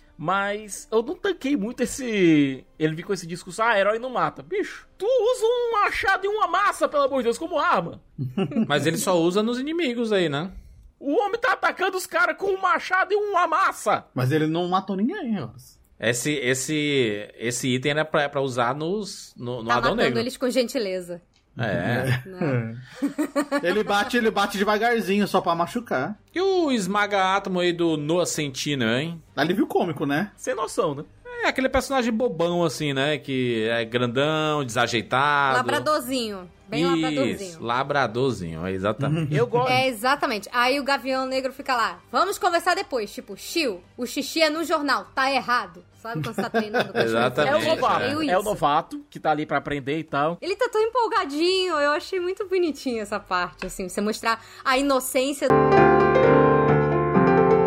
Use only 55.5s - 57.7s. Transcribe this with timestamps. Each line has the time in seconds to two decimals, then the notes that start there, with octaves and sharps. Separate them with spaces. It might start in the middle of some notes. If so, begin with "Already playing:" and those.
Already playing: D2 D3 A3 C4 G4
55.72 G4
55.77 D2 F4
56.00 G4
56.15 C5
56.23 D3 A3 C4 A#4
56.68 D2 A4
56.92 F4
57.14 C3 F3 C4 G4
57.27 G4
57.37 A4
57.51 A4